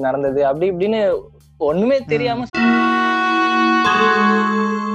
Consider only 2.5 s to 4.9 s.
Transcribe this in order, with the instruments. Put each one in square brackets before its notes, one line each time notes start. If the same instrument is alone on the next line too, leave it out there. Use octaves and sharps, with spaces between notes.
[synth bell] A#3 E4 [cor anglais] F#4
[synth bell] G#3 A4 [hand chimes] C6 C#6 G#6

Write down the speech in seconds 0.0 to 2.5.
நடந்தது. அப்படி இப்படின்னு ஒண்ணுமே தெரியாம